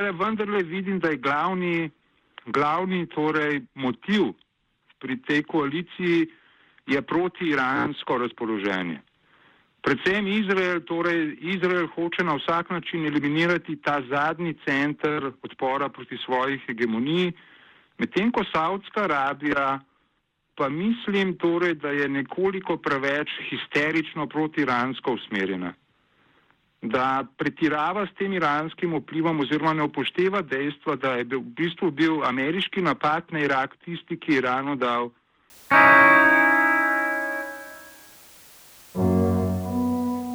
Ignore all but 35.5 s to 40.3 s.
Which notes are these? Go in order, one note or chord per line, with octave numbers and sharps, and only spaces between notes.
C#4 D#4 E4
F#2 A#3
B3